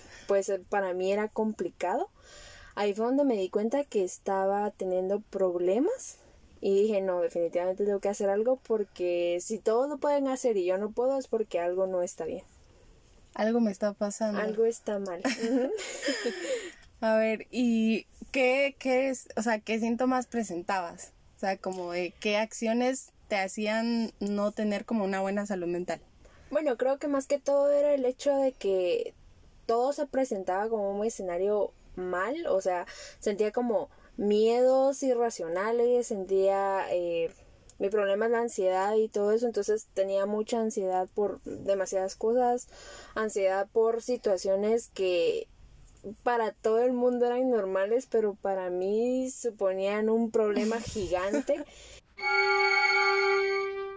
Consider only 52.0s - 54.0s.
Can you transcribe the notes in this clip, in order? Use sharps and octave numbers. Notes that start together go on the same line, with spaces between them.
G4 G#5 F6 C#7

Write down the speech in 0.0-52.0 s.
pues para mí era complicado. Ahí fue donde me di cuenta que estaba teniendo problemas y dije, no, definitivamente tengo que hacer algo porque si todos lo pueden hacer y yo no puedo es porque algo no está bien. Algo me está pasando. Algo está mal. A ver, ¿y qué, qué es, o sea, qué síntomas presentabas? O sea, como de qué acciones te hacían no tener como una buena salud mental. Bueno, creo que más que todo era el hecho de que todo se presentaba como un escenario mal, o sea, sentía como miedos irracionales, sentía eh, mi problema es la ansiedad y todo eso, entonces tenía mucha ansiedad por demasiadas cosas, ansiedad por situaciones que para todo el mundo eran normales, pero para mí suponían un problema gigante.